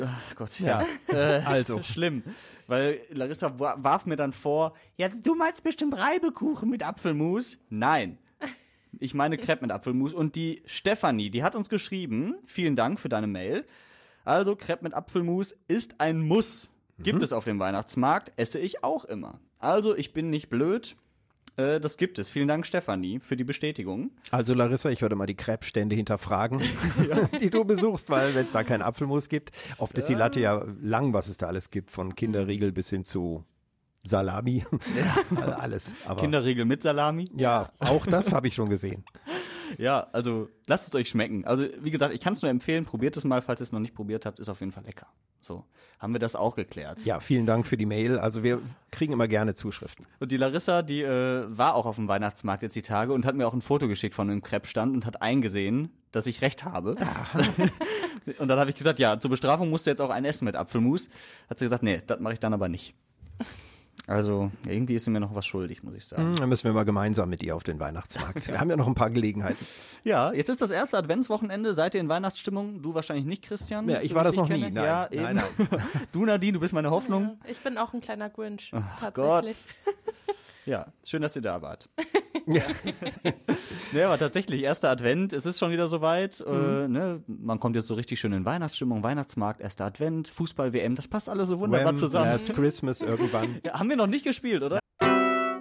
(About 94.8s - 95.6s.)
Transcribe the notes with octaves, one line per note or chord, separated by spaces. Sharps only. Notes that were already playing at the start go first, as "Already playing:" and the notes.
G3 C4 F#4 B4 E5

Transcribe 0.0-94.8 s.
Ach Gott, ja. Ja. Äh, Also. Schlimm. Weil Larissa wa- warf mir dann vor, ja, du meinst bestimmt Reibekuchen mit Apfelmus? Nein. Ich meine Crepe mit Apfelmus. Und die Stefanie, die hat uns geschrieben, vielen Dank für deine Mail. Also, Crepe mit Apfelmus ist ein Muss. Gibt es auf dem Weihnachtsmarkt, esse ich auch immer. Also, ich bin nicht blöd. Äh, das gibt es. Vielen Dank, Stefanie, für die Bestätigung. Also Larissa, ich würde mal die Crepe-Stände hinterfragen, die du besuchst, weil wenn es da keinen Apfelmus gibt, oft ist die Latte ja lang, was es da alles gibt, von Kinderriegel bis hin zu Salami, Also alles. Aber Kinderriegel mit Salami. ja, auch das habe ich schon gesehen. Ja, also lasst es euch schmecken. Also wie gesagt, ich kann es nur empfehlen, probiert es mal, falls ihr es noch nicht probiert habt, ist auf jeden Fall lecker. So, haben wir das auch geklärt. Ja, vielen Dank für die Mail. Also wir kriegen immer gerne Zuschriften. Und die Larissa, die äh, war auch auf dem Weihnachtsmarkt jetzt die Tage und hat mir auch ein Foto geschickt von einem Crepe-Stand und hat eingesehen, dass ich recht habe. und dann habe ich gesagt, ja, zur Bestrafung musst du jetzt auch ein essen mit Apfelmus. Hat sie gesagt, nee, das mache ich dann aber nicht. Also irgendwie ist sie mir noch was schuldig, muss ich sagen. Dann müssen wir mal gemeinsam mit ihr auf den Weihnachtsmarkt. Wir haben ja noch ein paar Gelegenheiten. Ja, jetzt ist das erste Adventswochenende. Seid ihr in Weihnachtsstimmung? Du wahrscheinlich nicht, Christian. Ja, ich war das noch nie. kenne. Nein, ja, eben. nein, Du, Nadine, du bist meine Hoffnung. Ja, ich bin auch ein kleiner Grinch. Gott. tatsächlich. Ja, schön, dass ihr da wart. ja. ne, aber tatsächlich, erster Advent, es ist schon wieder soweit. Äh, ne? Man kommt jetzt so richtig schön in Weihnachtsstimmung, Weihnachtsmarkt, erster Advent, Fußball-WM, das passt alles so wunderbar Wham, zusammen. Last Christmas irgendwann. Ja, haben wir noch nicht gespielt, oder?